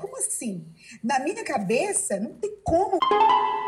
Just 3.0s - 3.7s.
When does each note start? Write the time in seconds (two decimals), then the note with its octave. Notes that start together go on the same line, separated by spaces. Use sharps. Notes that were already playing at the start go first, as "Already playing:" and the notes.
3.02 C6
3.11 G#4
3.20 A5
3.29 B5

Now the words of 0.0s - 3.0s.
Como assim? Na minha cabeça, não tem como